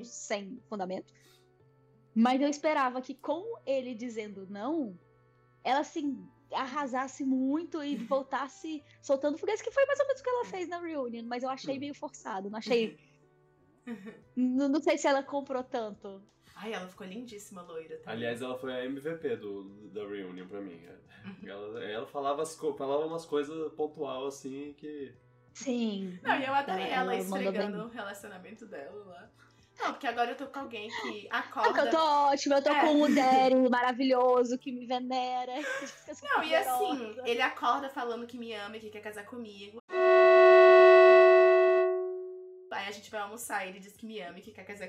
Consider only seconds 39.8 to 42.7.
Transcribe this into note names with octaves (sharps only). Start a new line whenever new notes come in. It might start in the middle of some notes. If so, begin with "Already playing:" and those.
F#4 E5